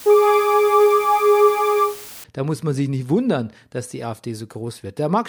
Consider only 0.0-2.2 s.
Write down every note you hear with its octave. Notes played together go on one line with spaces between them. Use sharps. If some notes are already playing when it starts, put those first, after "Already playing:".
G#4 D6